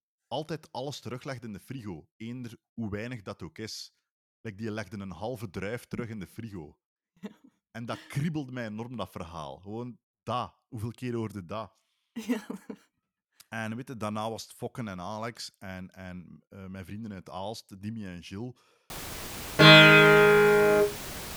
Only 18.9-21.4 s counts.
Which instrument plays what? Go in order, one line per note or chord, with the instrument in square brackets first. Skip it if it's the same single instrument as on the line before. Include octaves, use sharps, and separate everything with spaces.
[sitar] D#3 G#3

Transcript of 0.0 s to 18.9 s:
altijd alles teruglegt in de frigo. Eender hoe weinig dat ook is. Like, die legde een halve druif terug in de frigo. En dat kriebelde mij enorm, dat verhaal. Gewoon dat. Hoeveel keer hoorde dat? Ja. En weet je, daarna was het Fokken en Alex en, en eh, mijn vrienden uit Aalst, Dimi en Gilles.